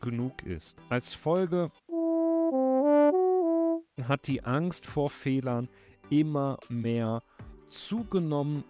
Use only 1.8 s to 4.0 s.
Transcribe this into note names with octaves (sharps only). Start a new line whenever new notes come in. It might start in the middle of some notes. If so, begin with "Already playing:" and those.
E4
C4
D4
F#4
E4